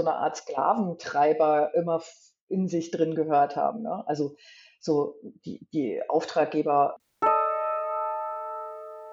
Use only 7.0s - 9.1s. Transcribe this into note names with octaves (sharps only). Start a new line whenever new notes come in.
A4 D#5